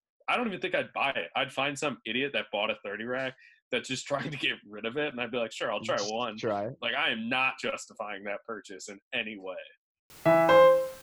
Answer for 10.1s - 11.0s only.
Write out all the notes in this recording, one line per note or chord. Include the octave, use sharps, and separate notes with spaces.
E3 E5
C5